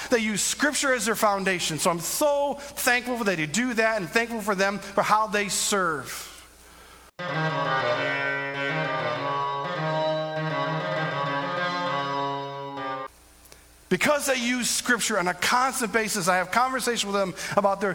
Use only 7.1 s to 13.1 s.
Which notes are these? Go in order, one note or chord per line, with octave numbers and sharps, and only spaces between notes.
F3
C#3
D#3
C#3
C3
A#2
C#3
C#3
D#3
C3
A#2
C#3
F3
D#3
D#3
C#3
D#3
F3
F3
D#3
C3
C#3
C#3
F3
F3
C#3
C3